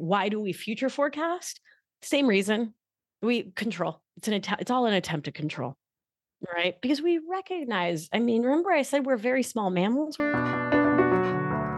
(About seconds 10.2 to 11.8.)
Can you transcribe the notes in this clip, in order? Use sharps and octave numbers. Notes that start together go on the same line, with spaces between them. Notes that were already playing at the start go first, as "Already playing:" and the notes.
Already playing: D4
B2
B2
B3 D4
D4
B2
F#4
F#3
D3
D2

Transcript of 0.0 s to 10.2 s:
Why do we future forecast? Same reason. We control. It's an attempt, it's all an attempt to control. Right. Because we recognize, I mean, remember I said we're very small mammals.